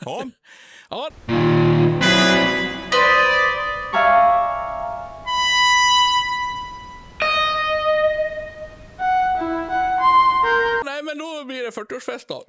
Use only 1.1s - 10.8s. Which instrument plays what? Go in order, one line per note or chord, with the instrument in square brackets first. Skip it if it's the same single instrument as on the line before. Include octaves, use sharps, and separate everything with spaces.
[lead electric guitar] A#2 D#3 [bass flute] F4
[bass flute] F#3 [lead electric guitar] C4 E4 [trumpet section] G#4 B4
[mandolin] B4 C5 [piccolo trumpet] D5 [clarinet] D#6
[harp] D5 E5 F5 G#5 A#5 C#6
[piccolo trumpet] B5
[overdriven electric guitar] D#5
[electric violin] F#5
E4
F#5
C6
A#4 G6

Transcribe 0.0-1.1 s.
Ja, ja,